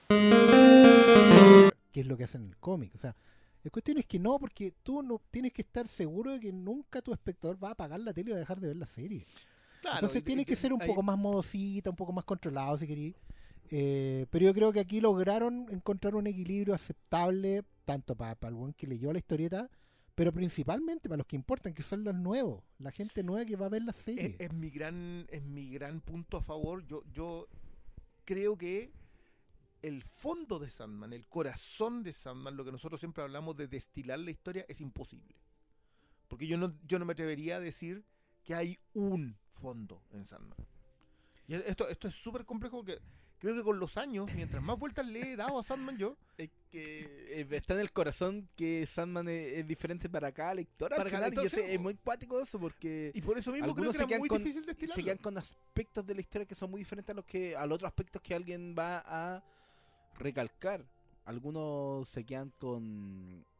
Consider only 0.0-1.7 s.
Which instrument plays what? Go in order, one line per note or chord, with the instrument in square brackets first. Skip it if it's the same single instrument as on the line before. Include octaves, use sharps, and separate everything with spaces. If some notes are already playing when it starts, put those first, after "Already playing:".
[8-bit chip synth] G#3
A#3
A#3
C4
A#3
A#3
G#3
F3
G3